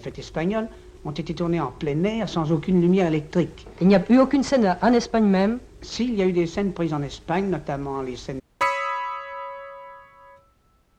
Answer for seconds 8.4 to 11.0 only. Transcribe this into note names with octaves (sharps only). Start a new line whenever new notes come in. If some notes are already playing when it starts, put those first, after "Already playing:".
C#5 B5 D#6 E6 B6 C#7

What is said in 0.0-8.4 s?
fête espagnole ont été tournées en plein air, sans aucune lumière électrique. Il n'y a eu aucune scène en Espagne même? Si, il y a eu des scènes prises en Espagne, notamment les scènes